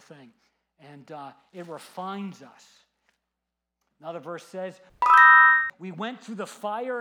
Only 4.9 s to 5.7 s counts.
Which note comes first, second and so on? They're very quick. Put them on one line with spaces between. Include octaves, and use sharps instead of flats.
B5 D#6 E6 G6 A#6